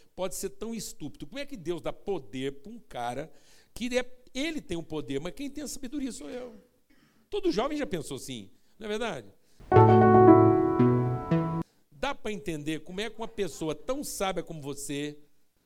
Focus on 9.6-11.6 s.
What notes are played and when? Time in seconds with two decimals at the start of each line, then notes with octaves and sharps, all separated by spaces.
9.72 F#4
9.76 A2 A4
9.88 F#4
10.01 F#4
10.14 F#4
10.27 E4
10.79 B2
11.31 E3